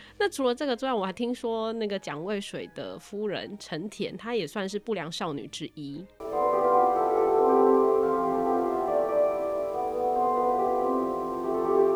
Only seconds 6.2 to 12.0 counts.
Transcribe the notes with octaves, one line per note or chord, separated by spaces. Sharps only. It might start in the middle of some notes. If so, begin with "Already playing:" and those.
Already playing: E4 G4 A4 D5
B3 C5
B4
B3 G4
F4
B3 G4
E4 A4
G4
A3 A4
C4 B4
G4
C4
A3
F3 F4
G4
F3 G4
A4
B3 G4
F4
E4 E5
E5
A3 D5
E4 D5
E4
E4
B3
B3
B3 C5
F4 B4
E4 G4
C4
F3
F3
A3 G4
A4
A3 G4
G4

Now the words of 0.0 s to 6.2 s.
那除了这个之外，我还听说那个蒋渭水的夫人陈田，她也算是不良少女之一。